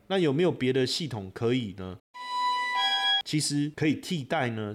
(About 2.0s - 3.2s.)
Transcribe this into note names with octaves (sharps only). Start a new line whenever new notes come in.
B5
G5 G#6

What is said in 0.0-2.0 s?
那有没有别的系统可以呢？